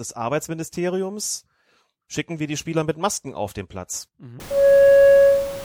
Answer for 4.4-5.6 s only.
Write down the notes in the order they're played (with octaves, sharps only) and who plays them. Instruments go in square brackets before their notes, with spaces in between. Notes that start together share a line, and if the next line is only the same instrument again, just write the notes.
[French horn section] C#5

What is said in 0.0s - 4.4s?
des Arbeitsministeriums, schicken wir die Spieler mit Masken auf den Platz Mhm.